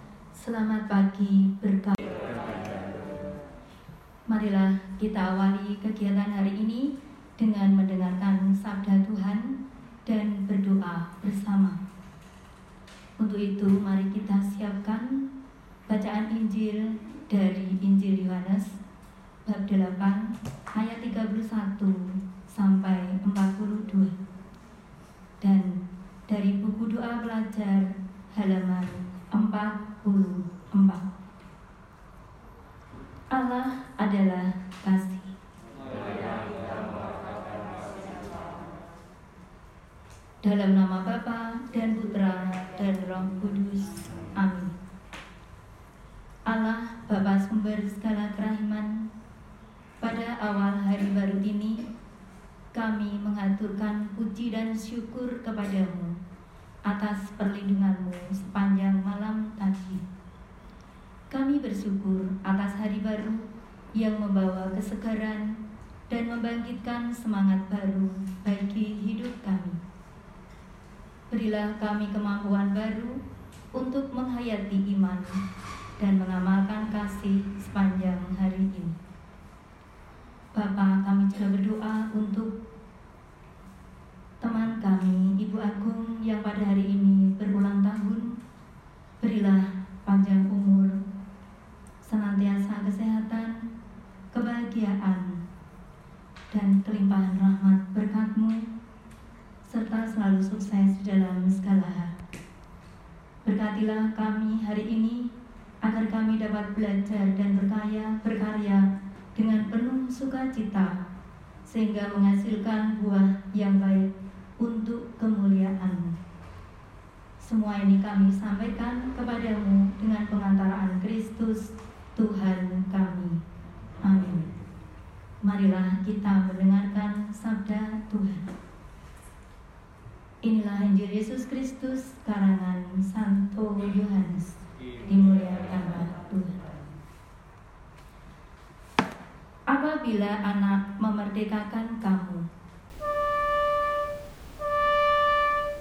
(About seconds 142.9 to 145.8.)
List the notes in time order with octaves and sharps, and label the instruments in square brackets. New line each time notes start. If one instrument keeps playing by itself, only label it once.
[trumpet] D5
D5